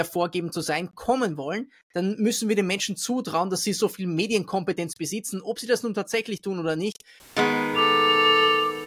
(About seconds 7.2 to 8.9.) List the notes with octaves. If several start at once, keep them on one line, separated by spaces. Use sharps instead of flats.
D#3 G#3 B3
A4 D6 F7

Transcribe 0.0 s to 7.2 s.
vorgeben zu sein, kommen wollen, dann müssen wir den Menschen zutrauen, dass sie so viel Medienkompetenz besitzen, ob sie das nun tatsächlich tun oder nicht,